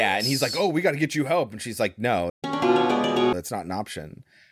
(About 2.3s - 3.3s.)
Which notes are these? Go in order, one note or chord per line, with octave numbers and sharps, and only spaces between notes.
C#4
D4
B2 F4
C#5
G#3 B3 D5
D5
B2 C#5